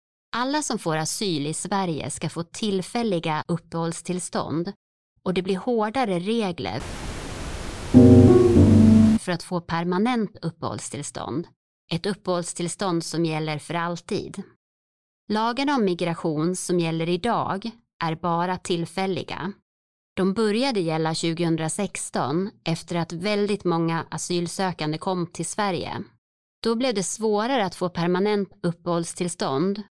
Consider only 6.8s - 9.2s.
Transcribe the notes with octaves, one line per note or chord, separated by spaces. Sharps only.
G2 B2 A#3 C4
A#3 F4 F#4
G1 A3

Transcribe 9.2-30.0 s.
för att få permanent uppehållstillstånd. Ett uppehållstillstånd som gäller för alltid. Lagarna om migration som gäller idag är bara tillfälliga. De började gälla 2016 efter att väldigt många asylsökande kom till Sverige. Då blev det svårare att få permanent uppehållstillstånd